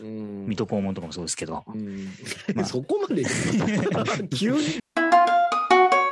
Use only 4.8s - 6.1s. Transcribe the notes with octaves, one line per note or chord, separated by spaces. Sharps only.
E4
F4
F5
D#6
F#4
C#5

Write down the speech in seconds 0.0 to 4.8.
うん。水戸黄門とかもそうですけど。うん。まあ。そこまで急に、